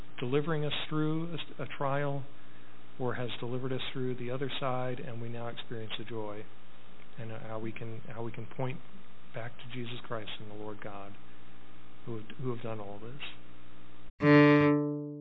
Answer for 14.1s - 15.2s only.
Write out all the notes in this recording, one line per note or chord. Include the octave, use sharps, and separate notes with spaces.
D3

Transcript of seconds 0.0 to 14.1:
delivering us through a, a trial or has delivered us through the other side and we now experience the joy and uh, how we can how we can point back to Jesus Christ and the Lord God who have, who have done all this.